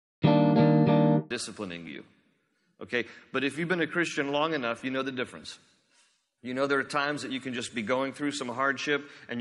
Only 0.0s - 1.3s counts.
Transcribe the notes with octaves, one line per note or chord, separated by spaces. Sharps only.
D#3 G3 A#3 D4
D#3 G3 A#3 D4
D#3 G3 A#3 D4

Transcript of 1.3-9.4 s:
disciplining you. Okay? But if you've been a Christian long enough, you know the difference. You know there are times that you can just be going through some hardship and